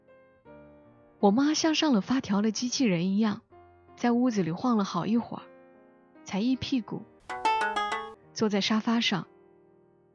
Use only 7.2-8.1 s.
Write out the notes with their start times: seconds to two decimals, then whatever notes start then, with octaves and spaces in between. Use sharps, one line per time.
7.30 B2
7.45 A4
7.61 G#3
7.76 G#4
7.92 A3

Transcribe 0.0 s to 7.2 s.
我妈像上了发条的机器人一样，在屋子里晃了好一会儿，才一屁股